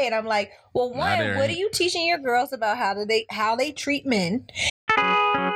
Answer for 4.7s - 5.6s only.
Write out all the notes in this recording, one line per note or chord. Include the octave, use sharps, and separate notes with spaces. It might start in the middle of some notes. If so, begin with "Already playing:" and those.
A4
F#3 C#4 G#4 B4
F#3 C#4